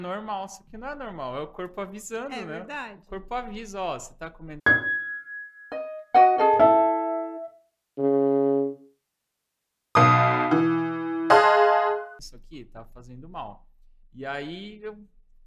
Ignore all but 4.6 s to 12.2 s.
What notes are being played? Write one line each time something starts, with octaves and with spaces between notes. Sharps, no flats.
G#6
D#5
F#4 D#5 F#5
G#4 A4 D#5
E4 A4 E5
C#3
B1 B2 D#6
E3
G#4 D#5 F5 A5 C6 F#6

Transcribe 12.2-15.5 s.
isso aqui, tá fazendo mal. E aí eu